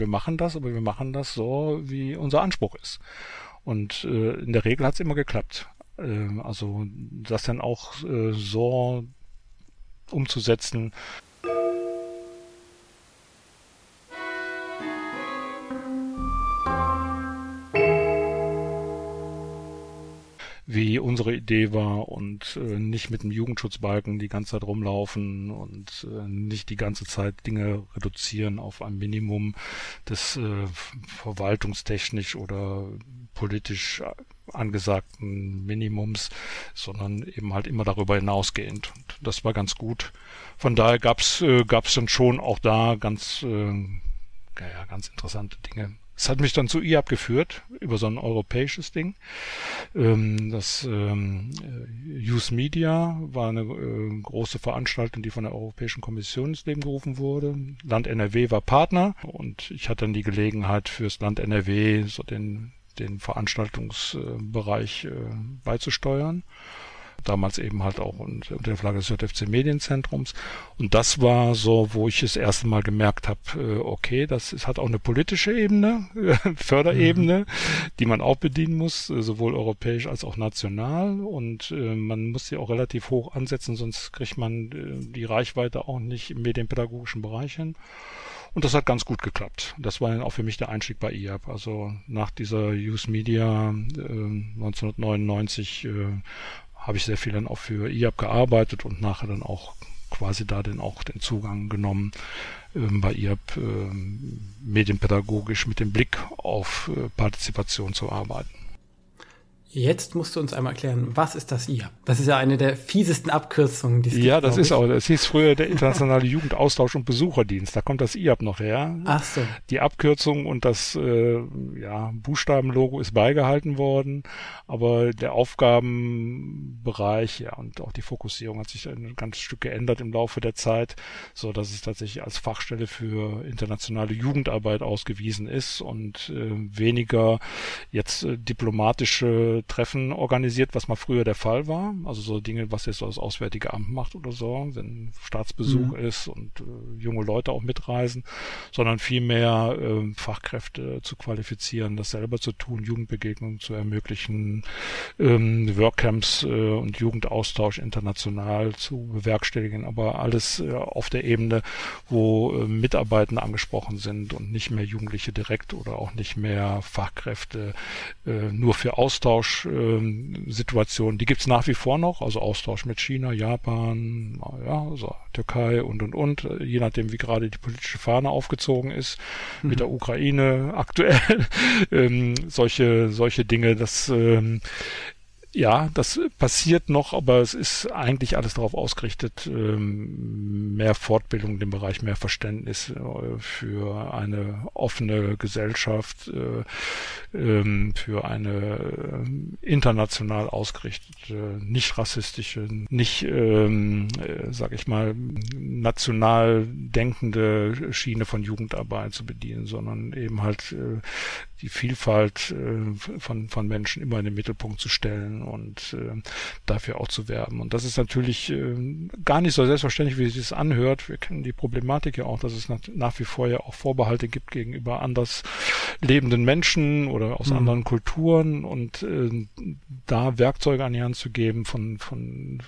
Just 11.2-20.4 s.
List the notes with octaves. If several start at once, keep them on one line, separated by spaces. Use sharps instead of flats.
F4 A#4 E5
E4 F#4 B4
D#4 G#4 D#5 A5
C4 B4 C#5
C4
E1 D6
E2 C4
D#2 G#4 E5 C#7 E7